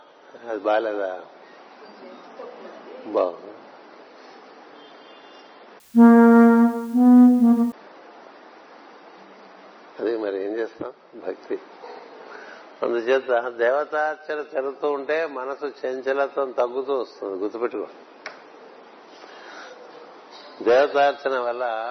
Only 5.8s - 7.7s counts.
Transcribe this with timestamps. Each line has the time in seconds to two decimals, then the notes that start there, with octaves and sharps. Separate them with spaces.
5.95 A#3
6.93 B3
7.39 A#3
7.56 A#3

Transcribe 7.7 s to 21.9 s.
అది మరి ఏం చేస్తాం? భక్తి. అందుచేత దేవతార్చన జరుగుతూ ఉంటే మనసు చంచలత్వం తగ్గుతూ వస్తుంది గుర్తుపెట్టుకో. దేవతార్చన వల్ల